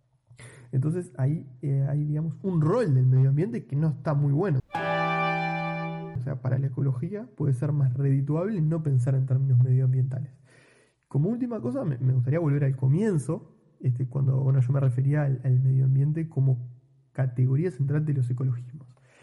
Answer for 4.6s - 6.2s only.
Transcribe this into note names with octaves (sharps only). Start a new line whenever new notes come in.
E3 G4 D5 G5 G#5